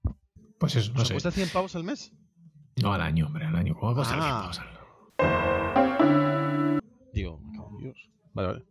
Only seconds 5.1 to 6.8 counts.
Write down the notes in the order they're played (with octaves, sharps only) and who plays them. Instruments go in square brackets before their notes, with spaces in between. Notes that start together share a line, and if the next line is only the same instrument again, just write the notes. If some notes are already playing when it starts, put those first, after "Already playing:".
[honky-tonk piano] F#1 E2 C5
C4 G4 C#5 F5
D3 C#4 E4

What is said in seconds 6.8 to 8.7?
Digo, Dios. Vale, vale.